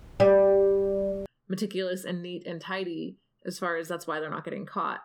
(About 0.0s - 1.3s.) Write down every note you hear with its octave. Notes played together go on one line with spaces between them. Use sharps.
G3